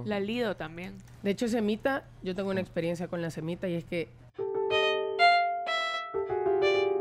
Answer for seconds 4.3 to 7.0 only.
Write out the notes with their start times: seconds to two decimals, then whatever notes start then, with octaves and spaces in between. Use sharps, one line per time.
4.38 G4 A4
4.55 G4 A4
4.70 G4 A4 D#5
5.19 F5
5.66 E5
6.14 G4 A4
6.29 F#4 G#4
6.46 F4 G4
6.61 G4 D5
6.75 G#4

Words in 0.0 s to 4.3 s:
La Lido también. De hecho, semita, yo tengo una experiencia con la semita y es que